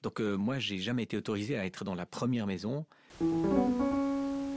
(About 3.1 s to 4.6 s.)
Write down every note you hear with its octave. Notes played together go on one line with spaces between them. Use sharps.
E3
E3
G3
C#4
B3
B3
C#4
C#4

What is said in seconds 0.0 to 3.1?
Donc euh, moi, j'ai jamais été autorisé à être dans la première maison.